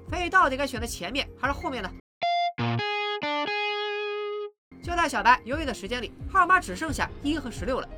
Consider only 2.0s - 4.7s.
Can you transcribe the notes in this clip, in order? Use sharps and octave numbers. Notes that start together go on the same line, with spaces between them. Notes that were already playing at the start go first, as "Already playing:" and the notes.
F5
A#2
G#4
D4
G#4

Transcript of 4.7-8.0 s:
就在小白犹豫的时间里，号码只剩下一和十六了。